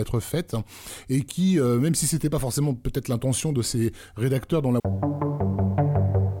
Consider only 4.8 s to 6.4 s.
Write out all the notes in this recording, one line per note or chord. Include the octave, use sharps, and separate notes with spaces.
G2
D3
D3
G2
G2
D3
G2
G2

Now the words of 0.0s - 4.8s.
être faites et qui, euh, même si c'était pas forcément peut-être l'intention de ces rédacteurs dont la